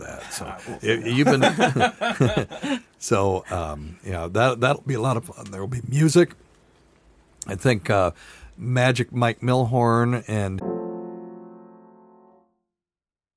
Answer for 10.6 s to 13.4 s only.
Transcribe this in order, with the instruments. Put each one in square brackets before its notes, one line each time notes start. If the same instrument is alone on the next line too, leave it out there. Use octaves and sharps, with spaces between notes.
[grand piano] F3 F#3 A3 C4 F4 F#4